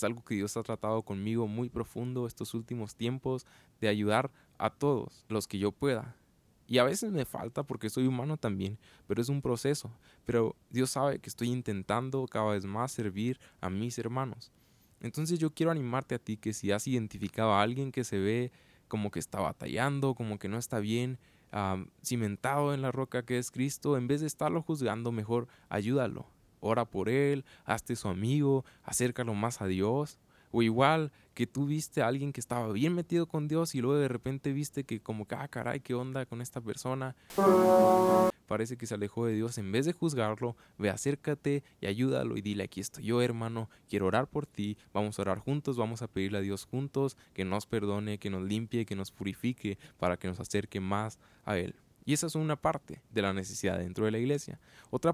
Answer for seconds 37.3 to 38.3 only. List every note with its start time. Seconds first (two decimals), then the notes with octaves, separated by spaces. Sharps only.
37.38 G3
37.46 A2 F#3
37.61 A#2
37.78 A2
38.08 A2